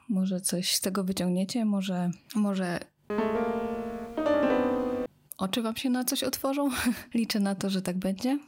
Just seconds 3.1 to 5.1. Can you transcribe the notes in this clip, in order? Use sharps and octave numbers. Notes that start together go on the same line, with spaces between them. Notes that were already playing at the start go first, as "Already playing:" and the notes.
Already playing: G#3
A3
A#3
D#4
D4
C#4
C4
B3